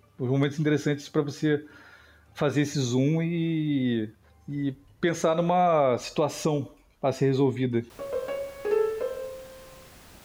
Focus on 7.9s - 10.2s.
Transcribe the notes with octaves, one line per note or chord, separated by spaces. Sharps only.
C#5
C5
C#5
G#4
A4
C5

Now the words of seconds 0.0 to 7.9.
os momentos interessantes para você fazer esse zoom e, e pensar numa situação para ser resolvida.